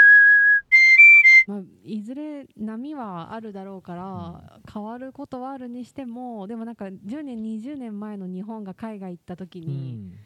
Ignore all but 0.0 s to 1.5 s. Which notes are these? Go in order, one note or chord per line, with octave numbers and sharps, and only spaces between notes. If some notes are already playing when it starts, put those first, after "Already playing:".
Already playing: G#6
C7
D7
C7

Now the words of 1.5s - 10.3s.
まあいずれ波はあるだろうから、変わることはあるにしてもでもなんか10年20年前の日本が海外行った時うに、ん。